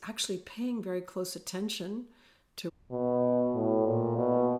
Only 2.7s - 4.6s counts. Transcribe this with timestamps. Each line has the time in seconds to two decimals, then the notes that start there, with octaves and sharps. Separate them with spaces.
2.91 B2
3.55 A2
3.86 A#2
4.18 B2